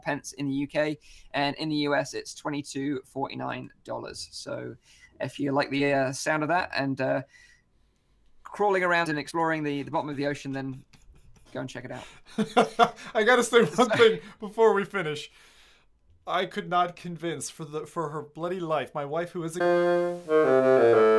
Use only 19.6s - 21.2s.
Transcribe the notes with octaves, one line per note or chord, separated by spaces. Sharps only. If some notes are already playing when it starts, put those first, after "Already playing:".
Already playing: F3
D#3
C3
C3
A#2
A2